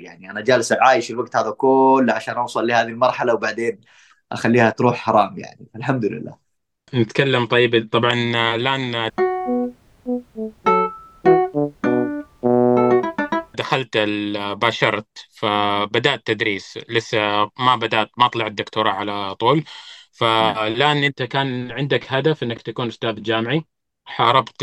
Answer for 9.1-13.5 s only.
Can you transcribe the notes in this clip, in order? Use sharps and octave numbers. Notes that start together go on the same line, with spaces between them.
F#4
B3
B3
A3
F#3 A4
E3 F#4
D3
B2 D4
B2
A4
F#4
E4
D4
E4